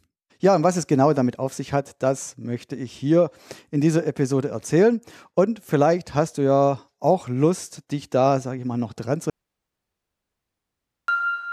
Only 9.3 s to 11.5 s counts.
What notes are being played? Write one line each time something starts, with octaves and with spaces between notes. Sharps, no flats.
F6